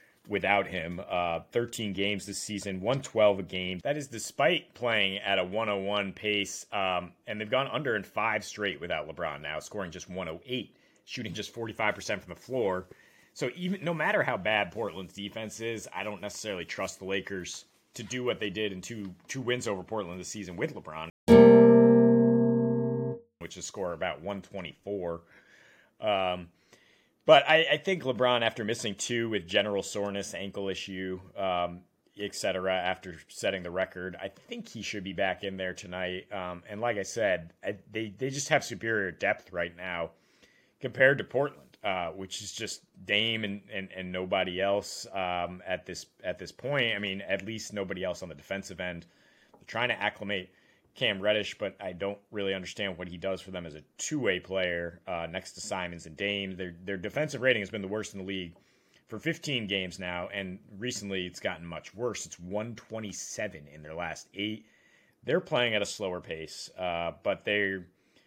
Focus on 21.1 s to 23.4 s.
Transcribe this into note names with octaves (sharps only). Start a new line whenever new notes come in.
C3 G3 A3 A#3